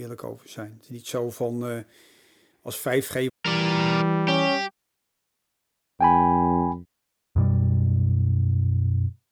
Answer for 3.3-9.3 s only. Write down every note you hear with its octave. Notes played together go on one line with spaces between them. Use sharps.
E3 G3 A#4 D5
C#4 G4
F2 G5 G#5 B5
F#2 B2 G3